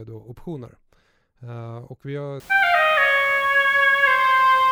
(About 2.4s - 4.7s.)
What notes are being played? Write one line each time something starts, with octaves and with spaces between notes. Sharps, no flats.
G5
F5
D#5
C#5
C5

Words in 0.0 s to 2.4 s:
då optioner. Uh, och vi har